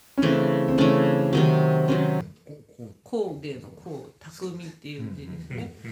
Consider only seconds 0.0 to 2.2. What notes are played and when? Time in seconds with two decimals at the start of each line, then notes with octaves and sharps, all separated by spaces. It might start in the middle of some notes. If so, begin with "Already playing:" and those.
0.18 C#4
0.22 C#3 E3 A3 C4 D4
0.68 C4
0.78 C#3 E3 A3 C#4 D4
1.33 C3 D#3 F#3 C4
1.88 C3 D#3 F#3 C#4